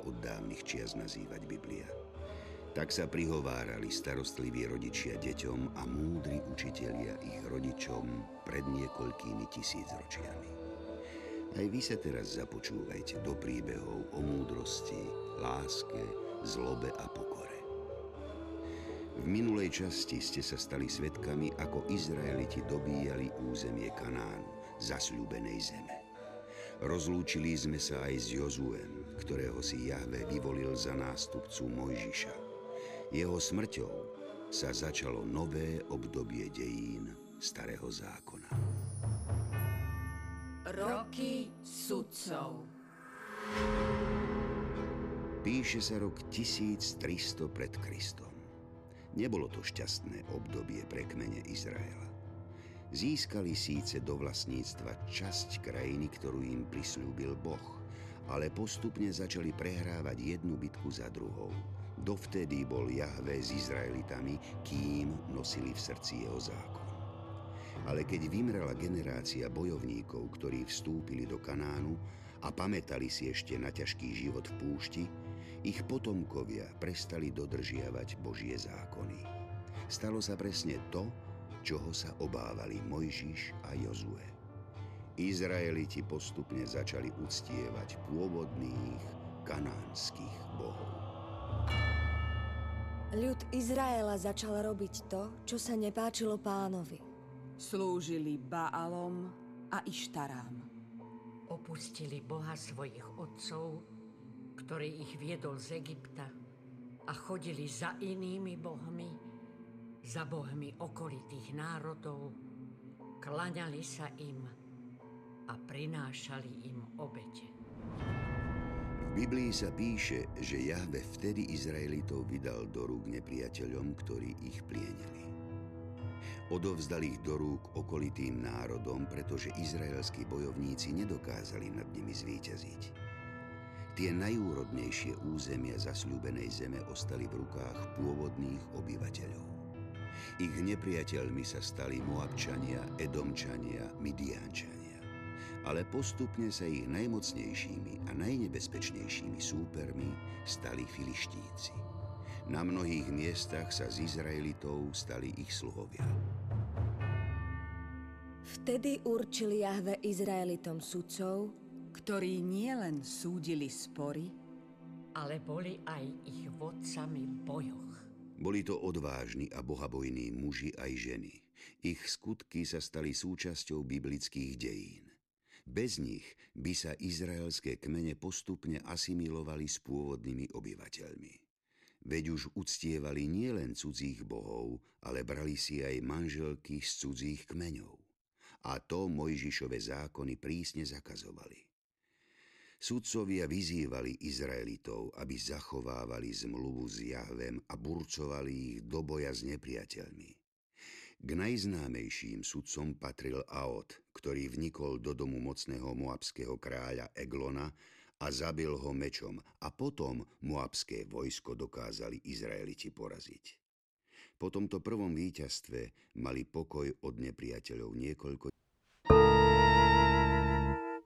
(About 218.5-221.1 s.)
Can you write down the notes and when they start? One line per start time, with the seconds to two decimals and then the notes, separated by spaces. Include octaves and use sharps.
219.10 C#2 A2 E4 A4 A#4 A5 A#5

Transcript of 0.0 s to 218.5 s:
od dávnych čias nazývať Biblia. Tak sa prihovárali starostliví rodičia deťom a múdri učitelia ich rodičom pred niekoľkými tisícročiami. Aj vy sa teraz započúvajte do príbehov o múdrosti, láske, zlobe a pokore. V minulej časti ste sa stali svetkami, ako Izraeliti dobíjali územie Kanánu, zasľúbenej zeme. Rozlúčili sme sa aj s Jozuem, ktorého si Jahve vyvolil za nástupcu Mojžiša. Jeho smrťou sa začalo nové obdobie dejín Starého zákona. Roky sudcov Píše sa rok 1300 pred Kristom. Nebolo to šťastné obdobie pre kmene Izraela. Získali síce do vlastníctva časť krajiny, ktorú im prislúbil Boh, ale postupne začali prehrávať jednu bitku za druhou. Dovtedy bol Jahve s Izraelitami, kým nosili v srdci jeho zákon. Ale keď vymrela generácia bojovníkov, ktorí vstúpili do Kanánu a pamätali si ešte na ťažký život v púšti, ich potomkovia prestali dodržiavať Božie zákony. Stalo sa presne to, čoho sa obávali Mojžiš a Jozue. Izraeliti postupne začali uctievať pôvodných kanánskych bohov. Ľud Izraela začal robiť to, čo sa nepáčilo pánovi. Slúžili Baalom a Ištarám. Opustili Boha svojich otcov ktorý ich viedol z Egypta a chodili za inými bohmi, za bohmi okolitých národov, klaňali sa im a prinášali im obete. V Biblii sa píše, že Jahve vtedy Izraelitov vydal do rúk nepriateľom, ktorí ich plienili. Odovzdal ich do rúk okolitým národom, pretože izraelskí bojovníci nedokázali nad nimi zvíťaziť. Tie najúrodnejšie územia zasľúbenej zeme ostali v rukách pôvodných obyvateľov. Ich nepriateľmi sa stali Moabčania, Edomčania, Midiančania. Ale postupne sa ich najmocnejšími a najnebezpečnejšími súpermi stali filištíci. Na mnohých miestach sa z Izraelitov stali ich sluhovia. Vtedy určili Jahve Izraelitom sudcov, ktorí nielen súdili spory, ale boli aj ich vodcami v bojoch. Boli to odvážni a bohabojní muži aj ženy. Ich skutky sa stali súčasťou biblických dejín. Bez nich by sa izraelské kmene postupne asimilovali s pôvodnými obyvateľmi. Veď už uctievali nielen cudzích bohov, ale brali si aj manželky z cudzích kmeňov. A to Mojžišove zákony prísne zakazovali. Sudcovia vyzývali Izraelitov, aby zachovávali zmluvu s Jahvem a burcovali ich do boja s nepriateľmi. K najznámejším sudcom patril Aot, ktorý vnikol do domu mocného moabského kráľa Eglona a zabil ho mečom a potom moabské vojsko dokázali Izraeliti poraziť. Po tomto prvom víťazstve mali pokoj od nepriateľov niekoľko